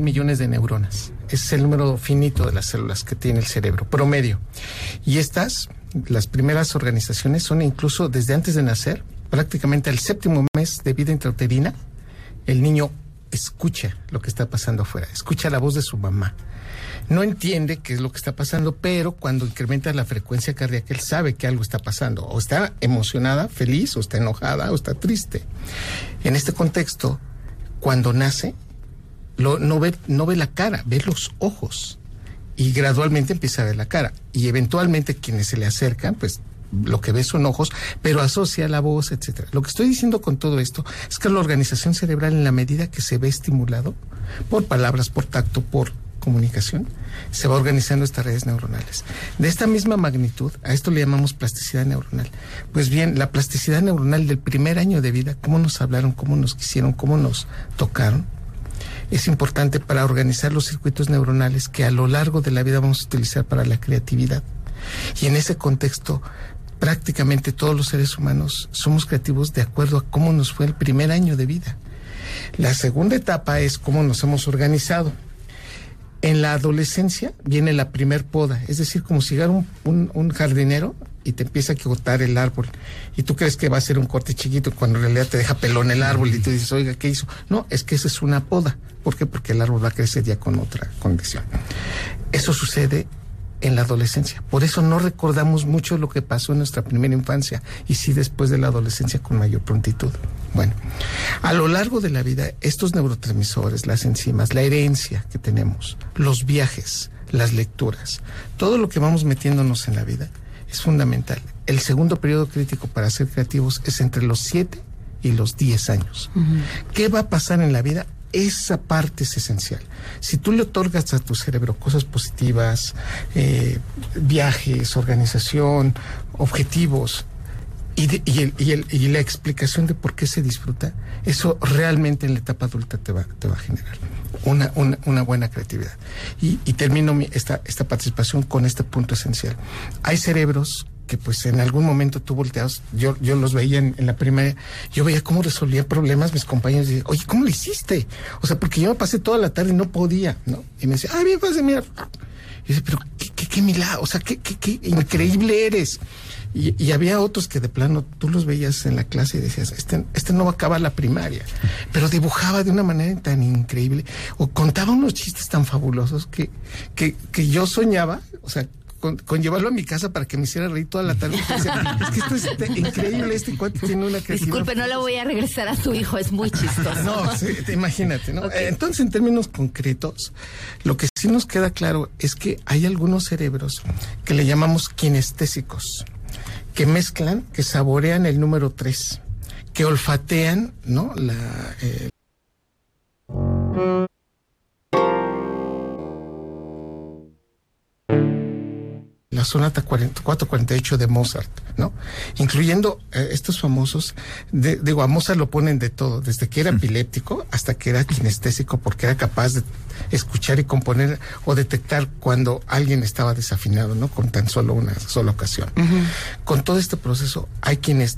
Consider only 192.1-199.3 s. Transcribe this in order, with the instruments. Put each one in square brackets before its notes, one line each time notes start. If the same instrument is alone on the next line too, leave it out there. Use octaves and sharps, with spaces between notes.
[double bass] F#1
F#3
[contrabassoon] C2 [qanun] F3 A#4 [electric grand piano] G4 C5 C#6
[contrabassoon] D#2
[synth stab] A2 D3